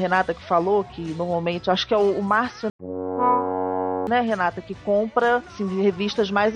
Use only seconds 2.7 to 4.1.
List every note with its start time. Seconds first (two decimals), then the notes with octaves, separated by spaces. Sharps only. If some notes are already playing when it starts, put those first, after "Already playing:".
2.81 F#2
3.18 B3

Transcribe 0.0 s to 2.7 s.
Renata que falou, que normalmente, acho que é o, o Márcio,